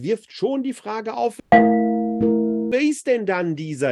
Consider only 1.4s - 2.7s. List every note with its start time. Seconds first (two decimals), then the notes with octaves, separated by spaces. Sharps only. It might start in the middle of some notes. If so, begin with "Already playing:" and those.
1.52 A3 E4 A#4 F5
2.21 A3 E4 A#4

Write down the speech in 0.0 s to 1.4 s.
wirft schon die Frage auf,